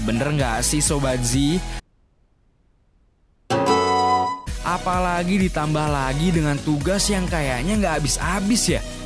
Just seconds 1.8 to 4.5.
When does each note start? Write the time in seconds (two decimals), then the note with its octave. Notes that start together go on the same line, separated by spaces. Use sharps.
3.50 F2 A#2 C#3
3.66 F#2 B3 A4 B5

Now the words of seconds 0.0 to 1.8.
Bener nggak sih Sobat Z?